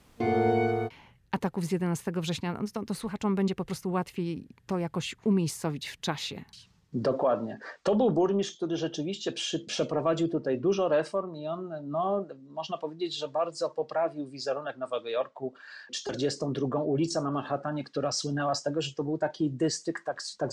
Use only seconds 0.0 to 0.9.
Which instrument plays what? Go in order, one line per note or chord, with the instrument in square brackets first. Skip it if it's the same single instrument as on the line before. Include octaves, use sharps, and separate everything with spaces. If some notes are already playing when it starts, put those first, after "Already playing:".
[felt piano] A2 A3 [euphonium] A#3 [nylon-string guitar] F4 [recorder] F#5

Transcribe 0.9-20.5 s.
ataków z 11 września. No to, to słuchaczom będzie po prostu łatwiej to jakoś umiejscowić w czasie. Dokładnie. To był burmistrz, który rzeczywiście przy, przeprowadził tutaj dużo reform i on, no, można powiedzieć, że bardzo poprawił wizerunek Nowego Jorku. 42 ulica na Manhattanie, która słynęła z tego, że to był taki dystrykt tak, tak